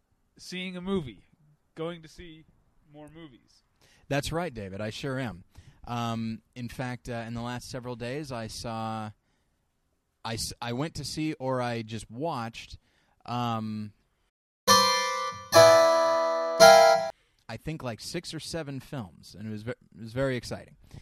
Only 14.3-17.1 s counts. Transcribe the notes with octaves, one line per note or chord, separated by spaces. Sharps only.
B4 C5 A5 C6 D6
B3 E4 D5 G#5 A5
E4 A#4 F5 G5 G#5